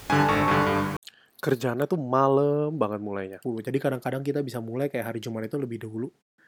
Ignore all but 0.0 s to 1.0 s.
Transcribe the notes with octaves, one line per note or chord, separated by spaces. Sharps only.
G2 D3 G#5
A5
G#1 C#6
G2 D3
G2